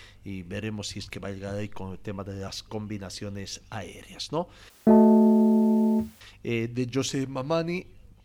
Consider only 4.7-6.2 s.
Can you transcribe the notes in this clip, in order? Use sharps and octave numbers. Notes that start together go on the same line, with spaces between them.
A3 F#4 D#5 A5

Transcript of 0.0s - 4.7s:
y veremos si es que va a llegar ahí con el tema de las combinaciones aéreas, ¿no?